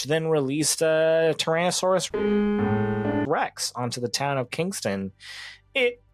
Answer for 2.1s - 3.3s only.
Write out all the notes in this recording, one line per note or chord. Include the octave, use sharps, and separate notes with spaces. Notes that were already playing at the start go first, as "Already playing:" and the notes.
G#3
A2
D4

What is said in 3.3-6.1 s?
Rex onto the town of Kingston. It